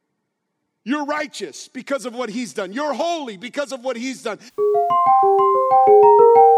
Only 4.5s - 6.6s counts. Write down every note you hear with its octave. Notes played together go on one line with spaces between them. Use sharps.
G#4
F5
C6
G5
G4
C6
C5
G5
G#4
A#5
A#4
G5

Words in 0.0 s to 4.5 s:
You're righteous because of what he's done. You're holy because of what he's done.